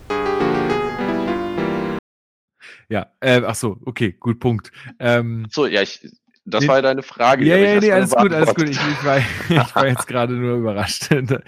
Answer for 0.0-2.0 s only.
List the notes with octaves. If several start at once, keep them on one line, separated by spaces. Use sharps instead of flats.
G2 G#4
G4
D3 F3 A#3 F#4
G4
B2 G#4
G#4
G3 B3
E4
G2 F4
E3 G3 A#3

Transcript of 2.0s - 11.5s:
Ja, äh, ach so, okay, gut Punkt. Ähm, so, ja, ich, das war ja deine Frage. Ja, ja, nee, alles gut, alles gut. Ich, ich, war, ich war jetzt gerade nur überrascht.